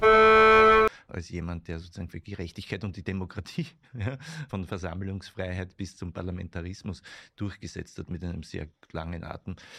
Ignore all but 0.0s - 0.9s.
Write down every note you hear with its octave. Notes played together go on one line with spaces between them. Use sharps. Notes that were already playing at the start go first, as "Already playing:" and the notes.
A3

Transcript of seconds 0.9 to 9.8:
als jemand, der sozusagen für Gerechtigkeit und die Demokratie, ja, von Versammlungsfreiheit bis zum Parlamentarismus durchgesetzt hat mit einem sehr langen Atem.